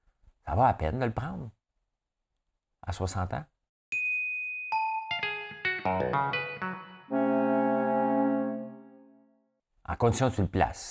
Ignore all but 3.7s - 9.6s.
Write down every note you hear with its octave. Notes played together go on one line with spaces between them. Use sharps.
D#7
A5
F5
G#4
F#4
F#2
B1
C#3
B4
F#3
C3 A3 C#4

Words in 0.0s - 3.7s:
ça va à peine de le prendre à 60 ans.